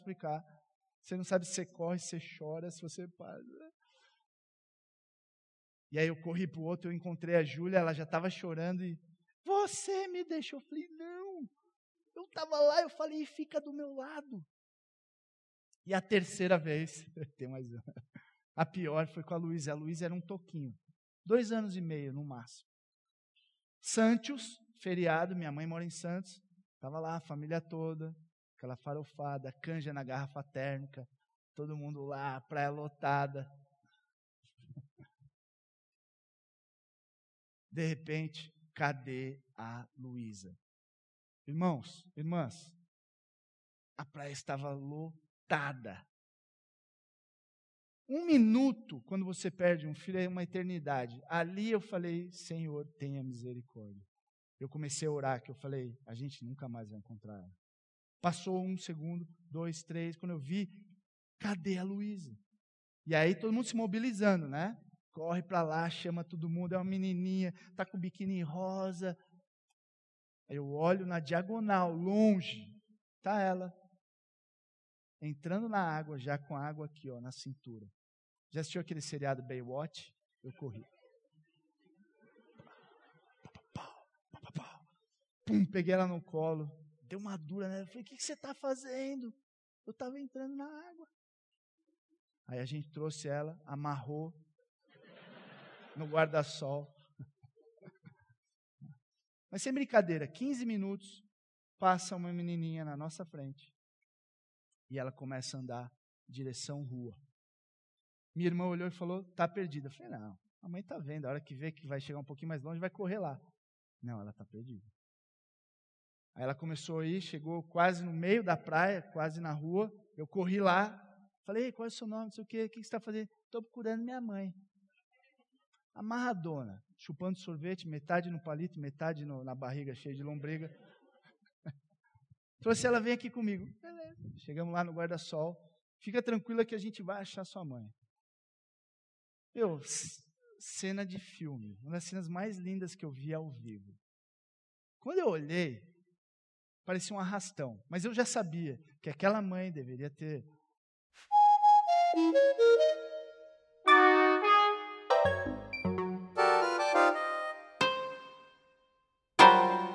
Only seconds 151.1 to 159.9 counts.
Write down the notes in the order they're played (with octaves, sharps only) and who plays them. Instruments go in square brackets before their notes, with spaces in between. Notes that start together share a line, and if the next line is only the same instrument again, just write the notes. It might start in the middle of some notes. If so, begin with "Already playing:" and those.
[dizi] G#5
G#5
F5
E4
C#5
A#4
D#5
[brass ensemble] D#4 F#4 [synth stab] D6 A6
[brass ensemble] G#4
[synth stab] B4 C5 D5 E5 G5 A#5
F#2 C#5 G#6
G#1
D7
F#2 F#3
F#3
[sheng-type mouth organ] F#4 G4 A4 A#4 D5 A5
F4 B4 F6
D5 G5 A5 D6
D#4 F4 G4 C5 D5 F5
D#5
[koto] C5
F#3 G3 F4 F#4 A#4 C5